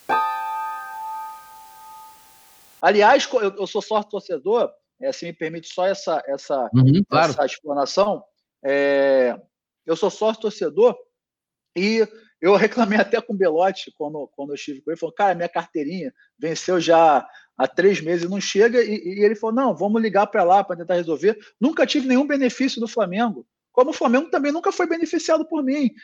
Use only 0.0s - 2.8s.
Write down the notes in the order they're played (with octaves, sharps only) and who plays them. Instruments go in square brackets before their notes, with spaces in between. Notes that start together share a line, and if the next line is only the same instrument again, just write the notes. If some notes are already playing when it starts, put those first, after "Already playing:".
[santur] G5 A5 D#6